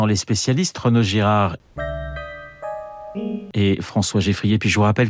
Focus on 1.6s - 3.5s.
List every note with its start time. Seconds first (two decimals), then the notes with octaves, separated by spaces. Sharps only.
1.76 C2 D3 D5 E5 G6 A#6
2.16 D5 D#6 G6 B6
2.62 D5 D#5 G#5
3.15 G3 G#3 A#3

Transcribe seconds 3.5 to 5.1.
et François Geffrier. Puis je vous rappelle